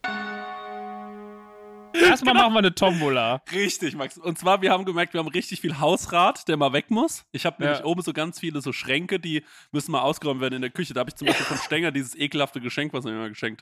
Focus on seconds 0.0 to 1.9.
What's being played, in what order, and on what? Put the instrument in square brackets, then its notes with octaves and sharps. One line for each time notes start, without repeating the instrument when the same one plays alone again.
[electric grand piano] G#3 C#6 A6 [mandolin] F#5